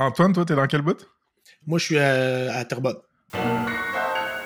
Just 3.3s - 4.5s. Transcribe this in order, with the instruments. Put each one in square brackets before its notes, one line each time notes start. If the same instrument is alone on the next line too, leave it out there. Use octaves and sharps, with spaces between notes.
[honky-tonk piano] B1 F#3 A#3 B3 A5 F#7
F6
C#6 F#6 A#6 C7 C#7
C5 D#5 E5 F#5 A5 G6
F#6 G#6 C#7 F7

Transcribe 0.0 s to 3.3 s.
Antoine, toi, t'es dans quel bout? Moi, je suis à, à Terrebonne.